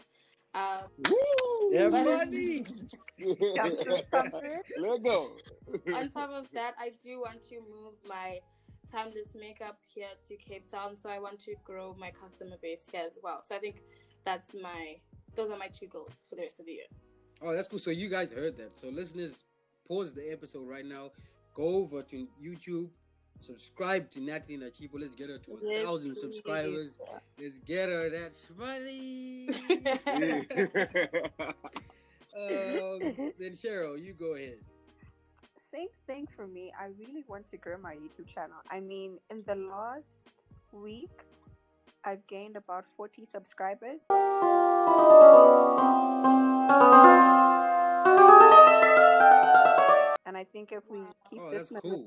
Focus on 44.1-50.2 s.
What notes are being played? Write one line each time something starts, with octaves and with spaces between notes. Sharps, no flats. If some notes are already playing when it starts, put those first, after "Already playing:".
Already playing: G4 A#4
F4
E4
D#4
D4
C#4
B3
C4
C4
C#4
B3
C4
F4
F#4
G4
G#4
A4
D#5
E5
E5
F5
G5
F#5
F#5
F5
E5
C#5
D5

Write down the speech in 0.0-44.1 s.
Um, Woo! Yeah, But- money. Come through, come through. Let go. on top of that, I do want to move my timeless makeup here to Cape Town, so I want to grow my customer base here as well. So I think that's my those are my two goals for the rest of the year. Oh, that's cool. So you guys heard that. So listeners, pause the episode right now. Go over to YouTube. Subscribe to Natalie Nachipo. Let's get her to a Yes, thousand please. subscribers. Let's get her that money. um, then Cheryl, you go ahead. Same thing for me. I really want to grow my YouTube channel. I mean, in the last week, I've gained about 40 subscribers.